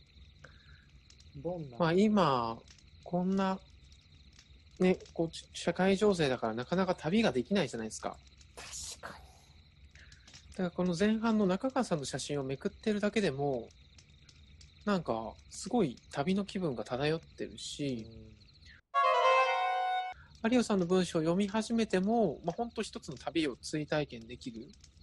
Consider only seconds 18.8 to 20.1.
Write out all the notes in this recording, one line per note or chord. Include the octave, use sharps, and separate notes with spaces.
C#5 F5
C5 D#5
B4 E5 F5
A#4 C5 F#5
G5
F#5